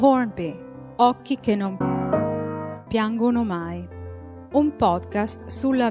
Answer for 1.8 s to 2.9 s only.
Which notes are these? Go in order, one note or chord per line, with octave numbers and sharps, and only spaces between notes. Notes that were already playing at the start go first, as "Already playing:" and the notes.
Already playing: C#2 C#3 F#3 B3
G#2 D#3 A#3 D#4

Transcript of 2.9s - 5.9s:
piangono mai. Un podcast sulla